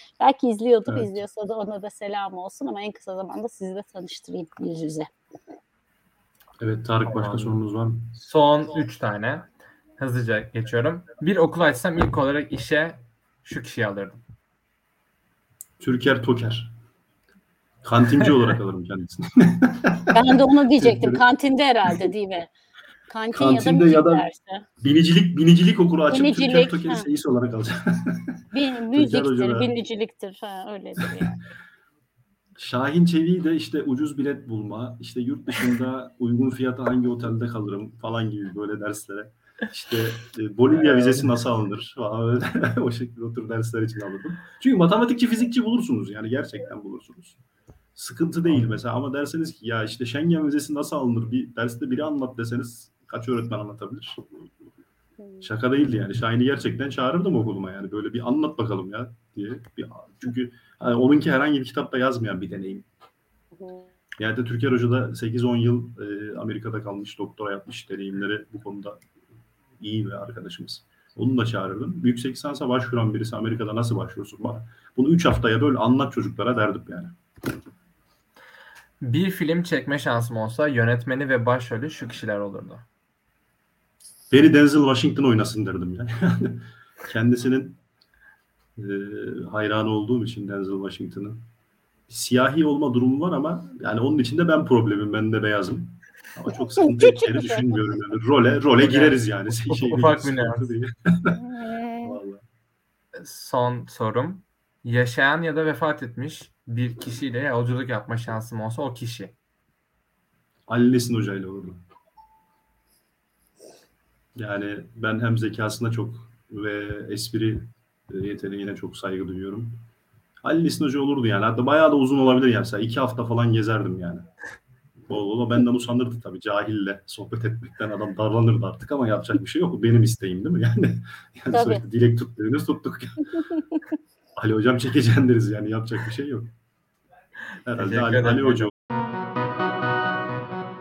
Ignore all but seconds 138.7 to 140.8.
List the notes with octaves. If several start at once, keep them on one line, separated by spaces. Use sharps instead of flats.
B2 A#3
F#3
B2 B3 D#4
F#3 D#4 F#4
B2 D#4 F#4
F#3
B2
F#3